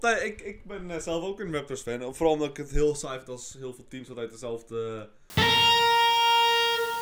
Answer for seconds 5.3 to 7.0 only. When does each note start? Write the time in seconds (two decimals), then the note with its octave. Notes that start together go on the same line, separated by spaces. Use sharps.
5.38 A4
5.43 A#4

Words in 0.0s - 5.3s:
Ik, ik ben zelf ook een Raptors fan. Vooral omdat ik het heel saai vind als heel veel teams altijd dezelfde...